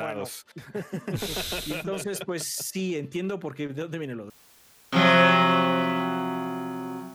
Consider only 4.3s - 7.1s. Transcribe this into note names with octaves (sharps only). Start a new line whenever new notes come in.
C3 F3 F#3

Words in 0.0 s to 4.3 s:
tarados. Y entonces, pues sí, entiendo porque de dónde viene lo.